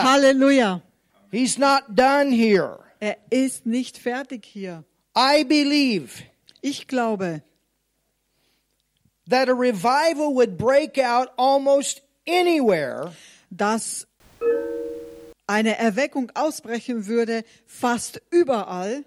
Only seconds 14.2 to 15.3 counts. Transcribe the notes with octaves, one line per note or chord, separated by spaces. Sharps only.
D#4 E4 A#4 C#5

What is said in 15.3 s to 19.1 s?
eine Erweckung ausbrechen würde, fast überall,